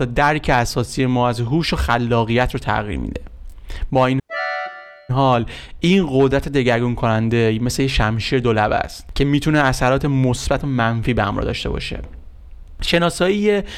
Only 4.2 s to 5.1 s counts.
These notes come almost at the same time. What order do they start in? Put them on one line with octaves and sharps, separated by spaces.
E5 D5 F6 F#5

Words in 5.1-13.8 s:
حال این قدرت دگرگون کننده مثل یه شمشیر دولبه است که می‌تونه اثرات مثبت و منفی به همراه داشته باشه. شناسایی